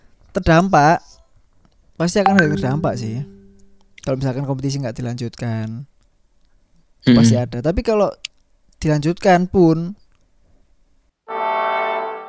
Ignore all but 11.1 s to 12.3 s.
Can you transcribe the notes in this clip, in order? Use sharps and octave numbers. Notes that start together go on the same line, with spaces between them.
B1 A3 G4 A4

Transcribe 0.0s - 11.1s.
terdampak. Pasti akan ada terdampak sih. Kalau misalkan kompetisi nggak dilanjutkan pasti Hmm. ada. Tapi kalau dilanjutkan pun